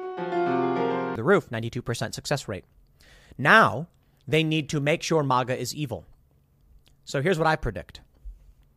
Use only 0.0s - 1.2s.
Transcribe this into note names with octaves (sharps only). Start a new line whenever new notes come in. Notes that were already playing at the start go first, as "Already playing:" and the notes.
Already playing: F#4
F3 F#4
F4
C3 F#4
G#4
F3 A#4
C5